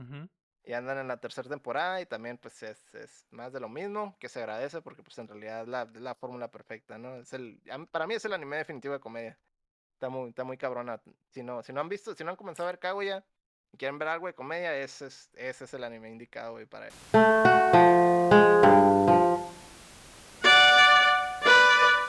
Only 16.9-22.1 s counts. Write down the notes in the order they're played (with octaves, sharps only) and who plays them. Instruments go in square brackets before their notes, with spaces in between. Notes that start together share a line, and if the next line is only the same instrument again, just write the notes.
[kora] A3
F#4
F3
G#3
G2
F3
[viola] D5 F#5
B4 D5